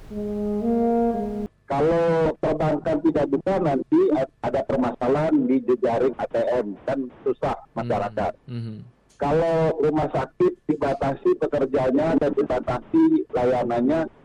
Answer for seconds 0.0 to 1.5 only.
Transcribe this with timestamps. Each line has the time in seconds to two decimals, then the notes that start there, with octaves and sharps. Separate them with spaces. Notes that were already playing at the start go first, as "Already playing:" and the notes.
0.11 G#3
0.62 A#3
1.14 G#3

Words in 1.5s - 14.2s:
Kalau perbankan tidak buka nanti ada permasalahan di jejaring ATM kan susah masyarakat. Mm -hmm. Kalau rumah sakit dibatasi pekerjanya dan dibatasi layanannya,